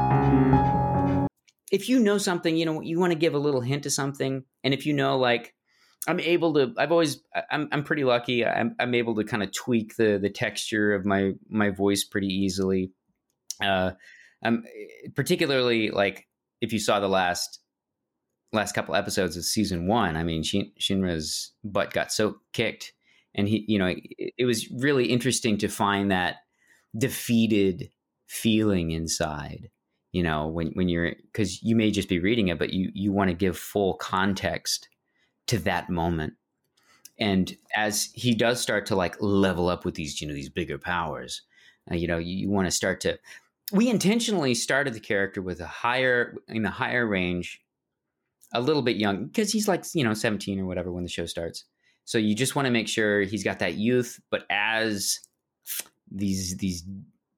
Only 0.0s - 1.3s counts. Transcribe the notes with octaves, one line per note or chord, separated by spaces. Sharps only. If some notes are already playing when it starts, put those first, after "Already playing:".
Already playing: C2 G#5
C#2
C3
F1 G#5
F1
F#2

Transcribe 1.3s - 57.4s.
if you know something, you know, you want to give a little hint to something, and if you know like I'm able to. I've always. I'm. I'm pretty lucky. I'm. I'm able to kind of tweak the the texture of my my voice pretty easily. Uh, I'm particularly like if you saw the last last couple episodes of season one. I mean, Shin, Shinra's butt got so kicked, and he. You know, it, it was really interesting to find that defeated feeling inside you know when when you're because you may just be reading it but you you want to give full context to that moment. And as he does start to like level up with these, you know, these bigger powers, uh, you know, you, you want to start to. We intentionally started the character with a higher in the higher range, a little bit young because he's like you know seventeen or whatever when the show starts. So you just want to make sure he's got that youth, but as these these